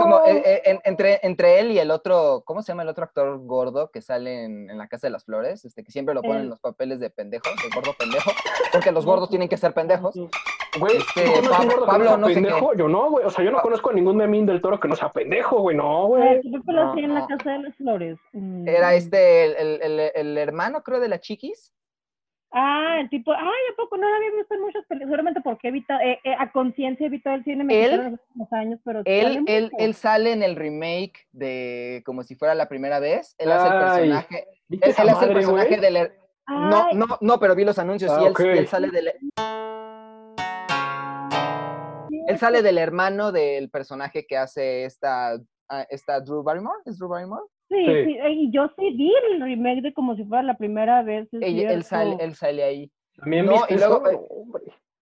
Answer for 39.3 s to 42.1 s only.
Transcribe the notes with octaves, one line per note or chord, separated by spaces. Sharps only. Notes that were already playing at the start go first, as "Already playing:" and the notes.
A3
F#3 F#4
C#3 C#4 F4 C5 C#5
A#2 D3 E3 E4 C5 D#5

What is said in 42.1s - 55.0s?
él sale del hermano del personaje que hace esta, ah, esta Drew Barrymore. ¿Es Drew Barrymore? Sí, Sí. sí, eh, y yo sí vi el remake de como si fuera la primera vez. él, sale, él sale ahí. ¿También No, y luego, eh,